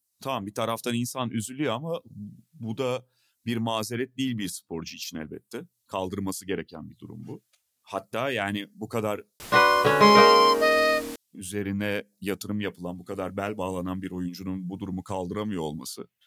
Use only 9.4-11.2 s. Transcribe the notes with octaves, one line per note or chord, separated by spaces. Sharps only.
D4 F#4 B4 C6
D3 C#4
G#3 C6
A#3 D#4 A#4
D#5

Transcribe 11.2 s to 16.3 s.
üzerine yatırım yapılan, bu kadar bel bağlanan bir oyuncunun bu durumu kaldıramıyor olması,